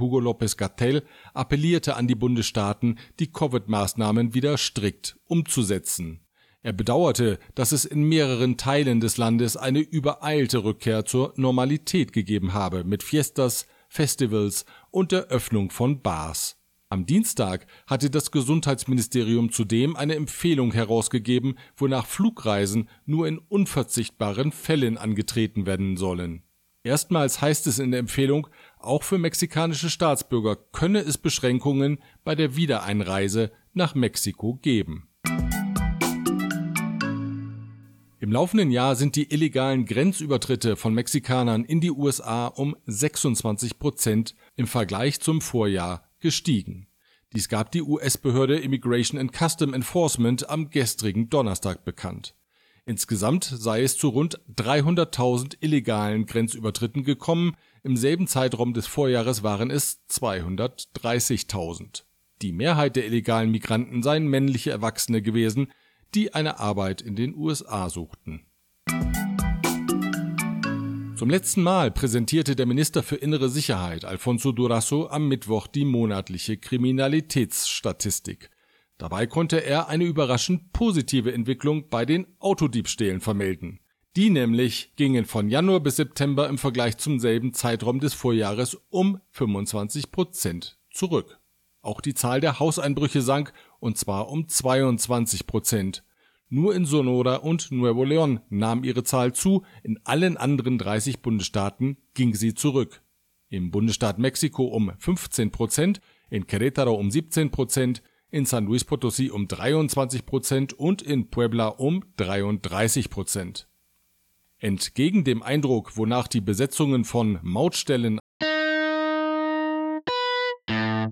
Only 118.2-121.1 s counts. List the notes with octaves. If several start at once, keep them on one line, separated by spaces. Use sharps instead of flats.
D#4
B4
A2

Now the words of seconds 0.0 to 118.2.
Hugo López Gatell appellierte an die Bundesstaaten, die Covid-Maßnahmen wieder strikt umzusetzen. Er bedauerte, dass es in mehreren Teilen des Landes eine übereilte Rückkehr zur Normalität gegeben habe mit Fiestas, Festivals und der Öffnung von Bars. Am Dienstag hatte das Gesundheitsministerium zudem eine Empfehlung herausgegeben, wonach Flugreisen nur in unverzichtbaren Fällen angetreten werden sollen. Erstmals heißt es in der Empfehlung, auch für mexikanische Staatsbürger könne es Beschränkungen bei der Wiedereinreise nach Mexiko geben. Im laufenden Jahr sind die illegalen Grenzübertritte von Mexikanern in die USA um 26 Prozent im Vergleich zum Vorjahr gestiegen. Dies gab die US-Behörde Immigration and Custom Enforcement am gestrigen Donnerstag bekannt. Insgesamt sei es zu rund 300.000 illegalen Grenzübertritten gekommen, im selben Zeitraum des Vorjahres waren es 230.000. Die Mehrheit der illegalen Migranten seien männliche Erwachsene gewesen, die eine Arbeit in den USA suchten. Zum letzten Mal präsentierte der Minister für innere Sicherheit Alfonso Durasso am Mittwoch die monatliche Kriminalitätsstatistik. Dabei konnte er eine überraschend positive Entwicklung bei den Autodiebstählen vermelden. Die nämlich gingen von Januar bis September im Vergleich zum selben Zeitraum des Vorjahres um 25 Prozent zurück. Auch die Zahl der Hauseinbrüche sank, und zwar um 22 Prozent. Nur in Sonora und Nuevo León nahm ihre Zahl zu, in allen anderen 30 Bundesstaaten ging sie zurück. Im Bundesstaat Mexiko um 15 Prozent, in Querétaro um 17 Prozent, in San Luis Potosí um 23 Prozent und in Puebla um 33 Prozent. Entgegen dem Eindruck, wonach die Besetzungen von Mautstellen